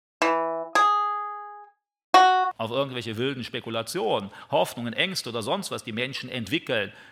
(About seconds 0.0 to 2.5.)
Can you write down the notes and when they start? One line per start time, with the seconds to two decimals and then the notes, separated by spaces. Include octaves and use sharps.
0.22 E3
0.75 G#4
2.14 F#4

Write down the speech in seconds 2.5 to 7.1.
Auf irgendwelche wilden Spekulationen, Hoffnungen, Ängste oder sonst was die Menschen entwickeln,